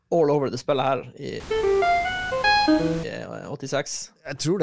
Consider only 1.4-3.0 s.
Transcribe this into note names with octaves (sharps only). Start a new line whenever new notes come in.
A4
G4
F5
F#5
C5
G#5
D#4
E3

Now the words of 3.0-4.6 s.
eh, 86. Jeg tror